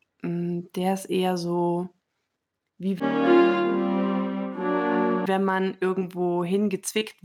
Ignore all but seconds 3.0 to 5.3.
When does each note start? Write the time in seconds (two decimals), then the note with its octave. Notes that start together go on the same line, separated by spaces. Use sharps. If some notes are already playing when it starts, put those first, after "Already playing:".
Already playing: D#3 G3 A#3 C#4
3.23 F4
3.66 G3 C4
4.54 F#3 A#3 D4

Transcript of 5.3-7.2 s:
wenn man irgendwo hingezwickt